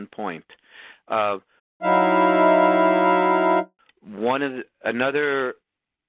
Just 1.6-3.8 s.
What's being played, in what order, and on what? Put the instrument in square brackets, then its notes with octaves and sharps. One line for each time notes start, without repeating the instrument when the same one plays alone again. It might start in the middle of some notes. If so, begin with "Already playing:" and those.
[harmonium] F#3 D#4 E4 E5 F5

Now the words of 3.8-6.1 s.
one of the, another